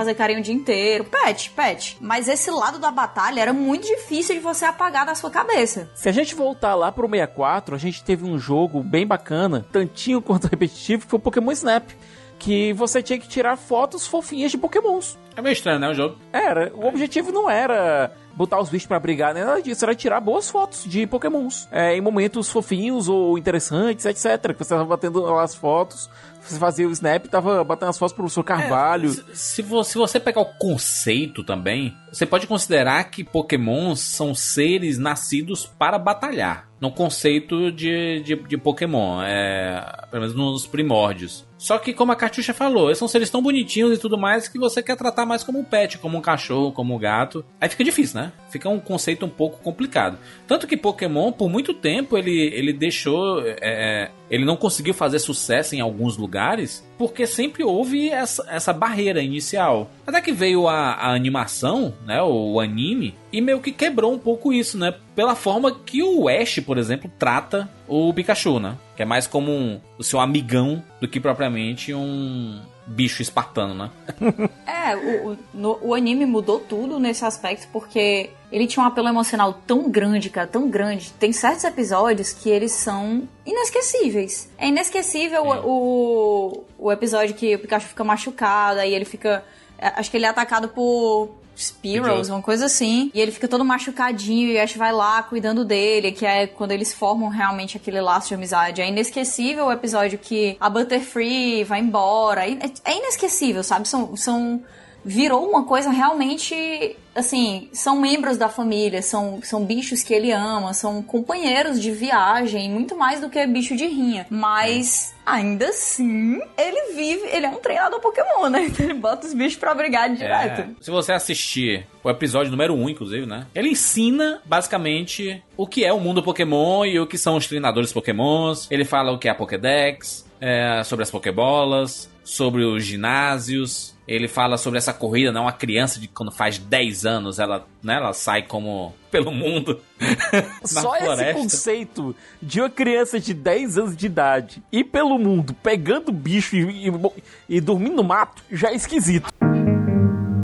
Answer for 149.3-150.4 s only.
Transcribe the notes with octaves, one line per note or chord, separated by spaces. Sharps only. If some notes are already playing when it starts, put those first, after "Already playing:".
D#3 G#3 A#3 D#4 A#4
G#2 G#3
G2 G3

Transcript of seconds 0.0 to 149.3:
fazer carinho o dia inteiro. Pet, pet. Mas esse lado da batalha era muito difícil de você apagar da sua cabeça. Se a gente voltar lá pro 64, a gente teve um jogo bem bacana, tantinho quanto repetitivo, que foi o Pokémon Snap. Que você tinha que tirar fotos fofinhas de Pokémons. É meio estranho, né, o jogo? Era, o objetivo não era botar os bichos pra brigar, nem nada disso, era tirar boas fotos de Pokémons. É, em momentos fofinhos ou interessantes, etc. Que você tava batendo lá as fotos, você fazia o snap, tava batendo as fotos pro professor Carvalho. Se, se se você pegar o conceito também, você pode considerar que Pokémons são seres nascidos para batalhar. No conceito de, de, de Pokémon, é, pelo menos nos primórdios. Só que, como a Catiuxa falou, eles são seres tão bonitinhos e tudo mais que você quer tratar mais como um pet, como um cachorro, como um gato. Aí fica difícil, né? Fica um conceito um pouco complicado. Tanto que Pokémon, por muito tempo, ele, ele deixou. é, ele não conseguiu fazer sucesso em alguns lugares porque sempre houve essa, essa barreira inicial. Até que veio a, a animação, né? O, anime, e meio que quebrou um pouco isso, né? Pela forma que o Ash, por exemplo, trata o Pikachu, né? Que é mais como um, o seu amigão do que propriamente um bicho espartano, né? É, o, o, no- o anime mudou tudo nesse aspecto porque ele tinha um apelo emocional tão grande, cara, tão grande. Tem certos episódios que eles são inesquecíveis. É inesquecível o, o episódio que o Pikachu fica machucado, aí ele fica. é, Acho que ele é atacado por. Spearows. uma coisa assim. E ele fica todo machucadinho e o Ash vai lá cuidando dele, que é quando eles formam realmente aquele laço de amizade. É inesquecível o episódio que a Butterfree vai embora. É é inesquecível, sabe? São, são virou uma coisa realmente assim, são membros da família, são, são bichos que ele ama, são companheiros de viagem, muito mais do que bicho de rinha. Mas ainda assim, ele vive, ele é um treinador Pokémon, né? Então ele bota os bichos pra brigar direto. É, se você assistir o episódio número 1, inclusive, né? Ele ensina basicamente o que é o mundo Pokémon e o que são os treinadores Pokémons. Ele fala o que é a Pokédex, é, sobre as Pokébolas, sobre os ginásios. Ele fala sobre essa corrida, né? Uma criança de quando faz 10 anos, ela, né, ela sai como pelo mundo. na Só esse floresta. conceito de uma criança de 10 anos de idade ir pelo mundo pegando bicho e, e, e dormindo no mato já é esquisito.